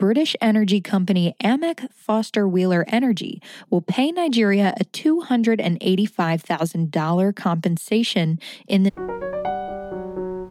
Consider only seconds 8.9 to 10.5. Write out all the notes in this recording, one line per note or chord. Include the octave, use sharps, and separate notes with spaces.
F#3 F#4
A#4
F#3 C#5
D5
G3 F#5
G3
F#3
F#3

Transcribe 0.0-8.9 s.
British energy company Amec Foster Wheeler Energy will pay Nigeria a $285,000 compensation in the